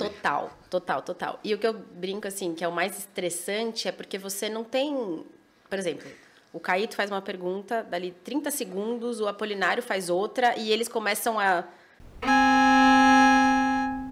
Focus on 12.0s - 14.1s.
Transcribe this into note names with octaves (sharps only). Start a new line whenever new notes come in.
C4 G#5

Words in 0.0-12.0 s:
Total, total, total. E o que eu brinco, assim, que é o mais estressante é porque você não tem. Por exemplo, o Caíto faz uma pergunta, dali 30 segundos, o Apolinário faz outra, e eles começam a.